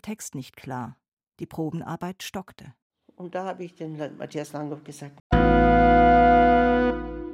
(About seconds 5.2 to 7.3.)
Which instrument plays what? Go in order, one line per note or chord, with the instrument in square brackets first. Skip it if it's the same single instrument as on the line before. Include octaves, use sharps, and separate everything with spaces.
[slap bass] A1 [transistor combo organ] B3 [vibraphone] D#4 F4 [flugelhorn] F5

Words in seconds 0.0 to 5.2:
Text nicht klar. Die Probenarbeit stockte. Und da habe ich den Matthias Langhoff gesagt,